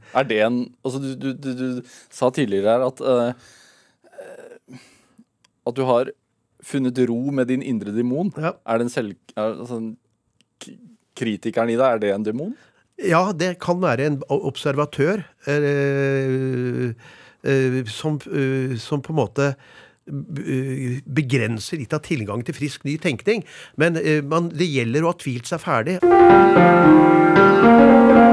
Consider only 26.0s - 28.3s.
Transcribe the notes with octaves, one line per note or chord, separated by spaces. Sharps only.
F4
G4
F4
G3
F3
D#3
G3
A#3
C#4
C4
C4
A#3